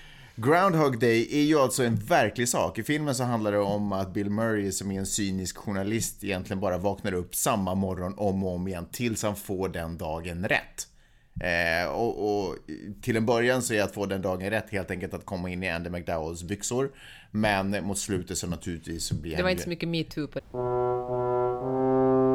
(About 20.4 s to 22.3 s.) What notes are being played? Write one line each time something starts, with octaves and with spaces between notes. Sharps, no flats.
B2
B2
C3